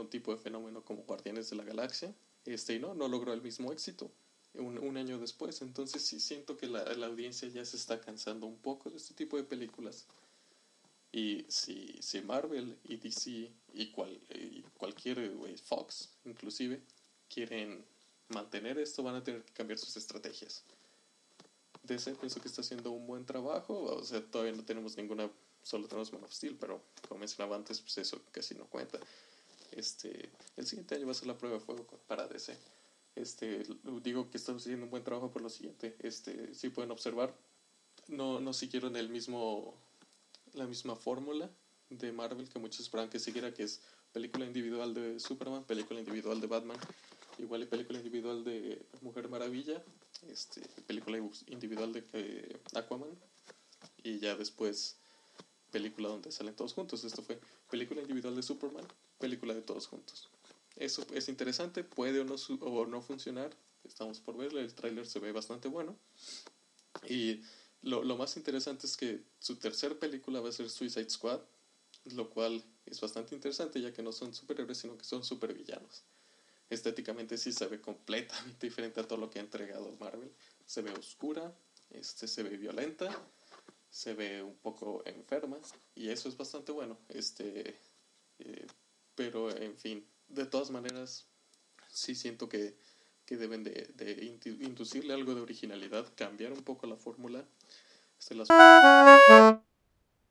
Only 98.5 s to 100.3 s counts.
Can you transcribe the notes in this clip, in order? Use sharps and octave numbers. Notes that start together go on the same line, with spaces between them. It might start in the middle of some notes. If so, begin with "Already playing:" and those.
Already playing: E4
F#5
C#4
C#5
A3